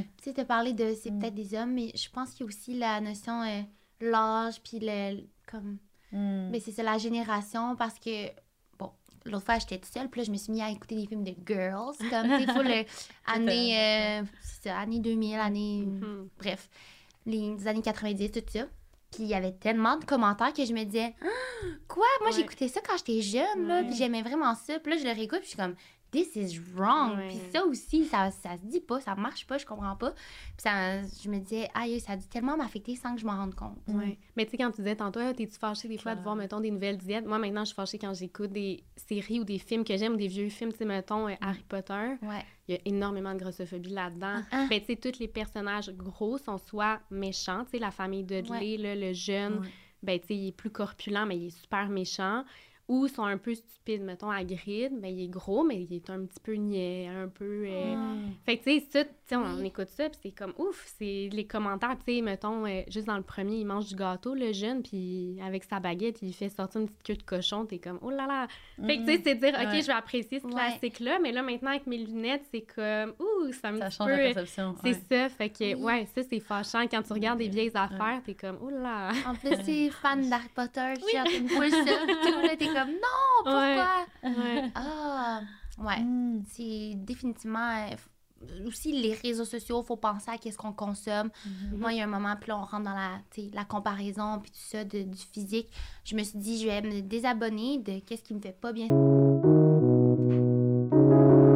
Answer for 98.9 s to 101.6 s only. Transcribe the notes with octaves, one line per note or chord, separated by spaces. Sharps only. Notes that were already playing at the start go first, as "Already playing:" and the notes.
Already playing: C#3 E4
E4
D#3 D#4 F#4
B2
B2
C#3 D#4 F#4
E4 G#4
D#4 F#4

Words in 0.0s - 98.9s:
sais, t'as parlé de c'est Mm. peut-être des hommes, mais je pense qu'il y a aussi la notion euh, l'âge, puis le. Comme. Mm. Mais c'est ça, la génération, parce que. L'autre fois, j'étais toute seule, puis là, je me suis mis à écouter des films de girls, comme, tu sais, le. année. euh, c'est ça, année 2000, année. Mhm. Bref, les années 90, tout ça. Puis il y avait tellement de commentaires que je me disais, Ah, quoi? Moi, Ouais. j'écoutais ça quand j'étais jeune, là, Ouais. puis j'aimais vraiment ça. Puis là, je le réécoute, puis je suis comme, this is wrong. Ouais. Puis ça aussi, ça, ça se dit pas, ça marche pas, je comprends pas. Puis ça, je me disais, aïe, ça a dû tellement m'affecter sans que je m'en rende compte. Mais tu sais, quand tu disais tantôt, t'es-tu fâchée des fois de voir, mettons, des nouvelles diètes? Moi, maintenant, je suis fâchée quand j'écoute des séries ou des films que j'aime, des vieux films, tu sais, mettons, euh, Harry Potter. Ouais. Il y a énormément de grossophobie là-dedans. Ah, ah. Ben, tu sais, tous les personnages gros sont soit méchants, tu sais, la famille Dudley, là, le jeune, Ouais. ben, tu sais, il est plus corpulent, mais il est super méchant. Ou sont un peu stupides. Mettons, à grid, ben, il est gros, mais il est un petit peu niais, un peu... euh, Mm. Fait que, tu sais, ça, tu sais, on Oui. écoute ça, puis c'est comme ouf, c'est les commentaires, tu sais, mettons, euh, juste dans le premier, il mange du gâteau, le jeune, puis avec sa baguette, il fait sortir une petite queue de cochon, t'es comme, oh là là. Fait que, tu sais, c'est dire, OK, Ouais. je vais apprécier ce Ouais. classique-là, mais là, maintenant, avec mes lunettes, c'est comme, ouh, ça me Ça change peu... la perception. C'est ouais. ça, fait que, Oui. ouais, ça, c'est fâchant. Quand tu regardes des vieilles affaires, t'es comme, oh là. En plus, c'est fan d'Harry Potter, une poule comme, non, pourquoi? Ouais. Ah, ouais. Mm. C'est définitivement. euh, aussi, les réseaux sociaux, faut penser à qu'est-ce qu'on consomme. Moi, il y a un moment, puis là, on rentre dans la, la comparaison, puis tout ça, de- du physique. Je me suis dit, je vais me désabonner de qu'est-ce qui me fait pas bien